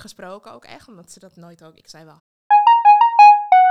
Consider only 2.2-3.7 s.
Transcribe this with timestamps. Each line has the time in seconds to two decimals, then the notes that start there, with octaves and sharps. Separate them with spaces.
2.50 G#5
2.67 A#5
2.85 G#5
3.01 A#5
3.19 G#5
3.52 F#5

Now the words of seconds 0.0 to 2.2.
gesproken, ook echt, omdat ze dat nooit ook... Ik zei wel